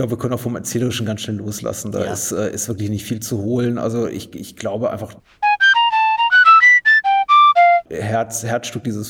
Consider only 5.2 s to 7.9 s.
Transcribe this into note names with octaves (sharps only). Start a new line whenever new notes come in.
G#5
G6
A#5
A5
A#5
F#6
E6
B6
A6
G5
D6
F5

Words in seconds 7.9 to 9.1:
Herz, Herzstück dieses